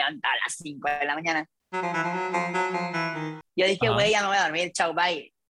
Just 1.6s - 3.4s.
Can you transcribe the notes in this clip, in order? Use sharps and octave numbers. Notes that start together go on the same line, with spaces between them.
F#3
F3
E3
F3
F#3
F3
F#3
F3
E3
D#3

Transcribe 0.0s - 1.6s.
levantaba a las 5 de la mañana.